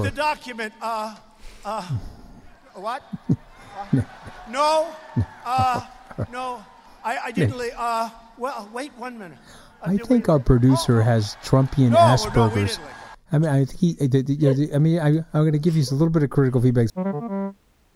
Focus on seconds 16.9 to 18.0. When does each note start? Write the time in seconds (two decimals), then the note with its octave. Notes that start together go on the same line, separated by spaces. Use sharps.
16.97 F#3
17.05 G3
17.12 D3
17.20 A#3
17.28 G3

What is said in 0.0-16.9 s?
the document? Uh, uh, what? Uh, no, uh, no, I, I didn't leak. Uh, well, wait one minute. I think our producer has Trumpian No, no, Asperger's. I mean, I think he. uh, the- the- you the- I mean, I, I'm going to give you a little bit of critical feedback.